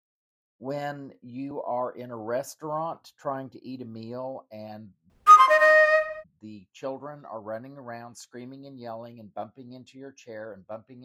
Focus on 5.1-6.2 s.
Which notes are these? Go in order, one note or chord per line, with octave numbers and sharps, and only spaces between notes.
D#6
C6
D#5
D#5